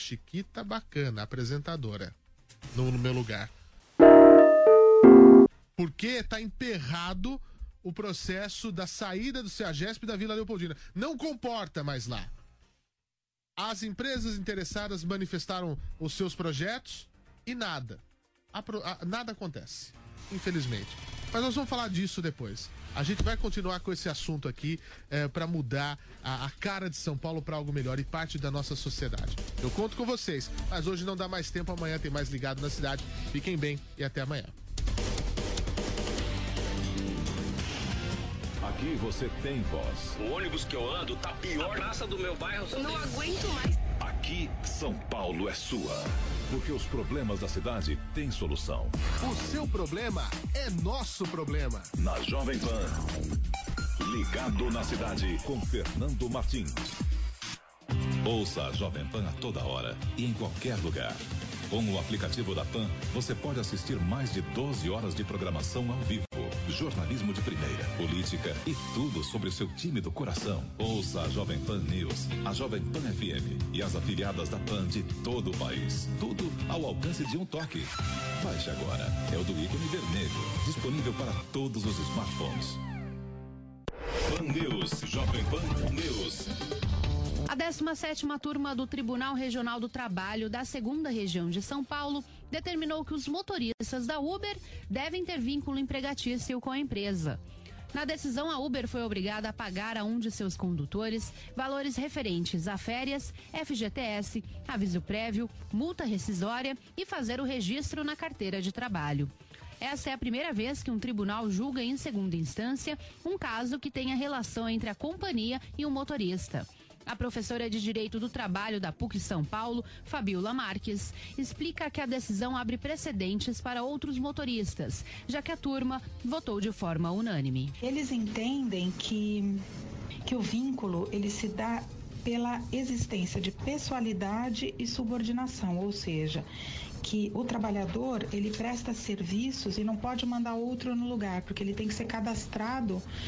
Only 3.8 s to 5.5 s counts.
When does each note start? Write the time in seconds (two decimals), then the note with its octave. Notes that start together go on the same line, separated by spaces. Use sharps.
4.00 D4 E4 F#4 A#4 D#5 E5
4.39 D#5
4.67 A4
5.03 A#3 C4 F4 G4